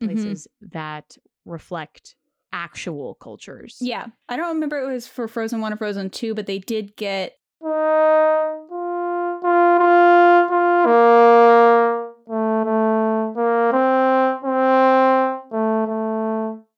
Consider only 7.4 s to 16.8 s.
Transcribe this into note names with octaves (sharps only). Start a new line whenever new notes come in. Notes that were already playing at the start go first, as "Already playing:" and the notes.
D#4
F4
F4
F4
F4
A#3
A3
A3
A#3
C4
C4
A3
A3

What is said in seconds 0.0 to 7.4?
mm-hmm. places mm-hmm. that reflect actual cultures. Yeah. I don't remember it was for Frozen 1 or Frozen 2, but they did get